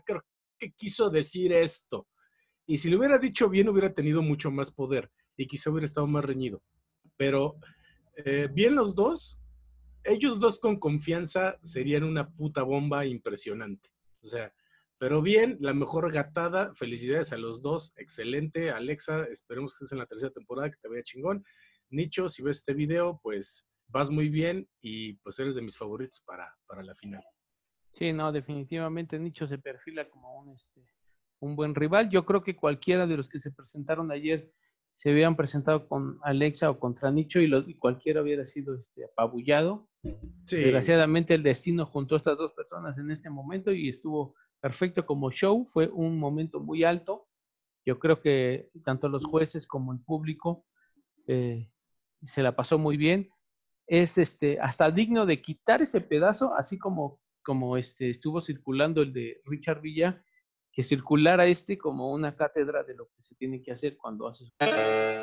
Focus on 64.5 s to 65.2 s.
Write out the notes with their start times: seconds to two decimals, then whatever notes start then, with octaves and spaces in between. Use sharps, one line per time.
64.61 D3
64.66 A3
64.71 D#4
64.76 A2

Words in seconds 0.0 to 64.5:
creo que quiso decir esto. Y si lo hubiera dicho bien, hubiera tenido mucho más poder y quizá hubiera estado más reñido. Pero eh, bien los dos, ellos dos con confianza serían una puta bomba impresionante. O sea, pero bien, la mejor gatada. Felicidades a los dos. Excelente. Alexa, esperemos que estés en la tercera temporada, que te vaya chingón. Nicho, si ves este video, pues vas muy bien y pues eres de mis favoritos para, para la final. Sí, no, definitivamente Nicho se perfila como un, este, un buen rival. Yo creo que cualquiera de los que se presentaron ayer se hubieran presentado con Alexa o contra Nicho y, cualquiera hubiera sido este, apabullado. Desgraciadamente el destino juntó a estas dos personas en este momento y estuvo perfecto como show, fue un momento muy alto. Yo creo que tanto los jueces como el público eh, se la pasó muy bien. Es este, hasta digno de quitar ese pedazo, así como, como este, estuvo circulando el de Richard Villa, que circulara este como una cátedra de lo que se tiene que hacer cuando haces